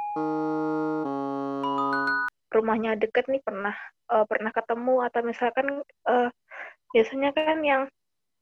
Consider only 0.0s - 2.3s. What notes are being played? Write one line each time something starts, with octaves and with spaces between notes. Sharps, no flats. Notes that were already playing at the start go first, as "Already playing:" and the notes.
Already playing: G#5
D#3
C#3
B5
D#6
F#6
F#6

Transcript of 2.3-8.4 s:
rumahnya deket nih pernah uh, pernah ketemu atau misalkan uh, biasanya kan yang